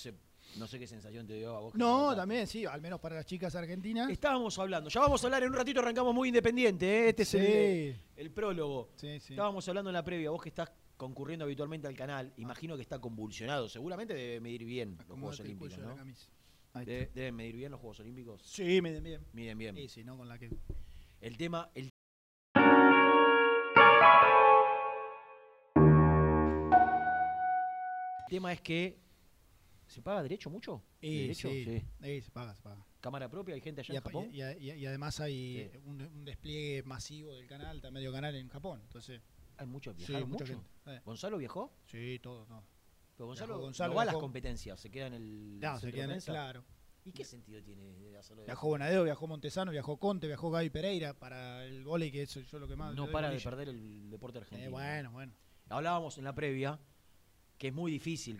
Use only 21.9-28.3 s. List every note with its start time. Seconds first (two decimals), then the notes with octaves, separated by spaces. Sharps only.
22.56 C#4 D4 F#4 A#4
22.91 A#4 C#5
23.76 A#4 C#5 D5 G#5
24.01 E5 G#5 B5 C#6
24.22 A4 C5 C#5 G#5
25.76 D#2
26.72 F#5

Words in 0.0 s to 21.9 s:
sé, no sé qué sensación te dio a vos. No, también, sí, al menos para las chicas argentinas. Estábamos hablando, ya vamos a hablar en un ratito, arrancamos muy independiente, ¿eh? este es el, el prólogo. Sí, sí. Estábamos hablando en la previa, vos que estás concurriendo habitualmente al canal, imagino que está convulsionado, seguramente debe medir bien los Juegos Olímpicos, de ¿no? deben medir bien los Juegos Olímpicos. Sí, me bien. Miden bien. Sí, sí, no con la que. El tema, el